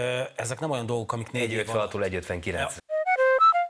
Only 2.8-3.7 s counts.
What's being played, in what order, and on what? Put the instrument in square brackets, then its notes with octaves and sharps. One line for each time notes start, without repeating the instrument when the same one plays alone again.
[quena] D#5
F#5
C5
E6
F5